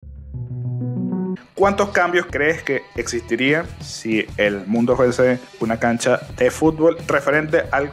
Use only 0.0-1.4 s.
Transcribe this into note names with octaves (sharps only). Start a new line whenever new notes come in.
C#2
C#2
B2
B2
B2
B3
F#3
F#3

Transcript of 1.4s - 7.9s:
¿Cuántos cambios crees que existiría si el mundo fuese una cancha de fútbol referente al